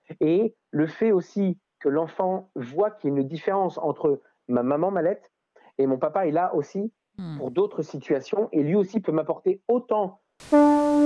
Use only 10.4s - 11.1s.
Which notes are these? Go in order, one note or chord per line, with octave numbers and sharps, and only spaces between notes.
D4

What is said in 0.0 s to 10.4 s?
Et le fait aussi que l'enfant voit qu'il y a une différence entre ma maman Malette et mon papa est là aussi Hmm. pour d'autres situations et lui aussi peut m'apporter autant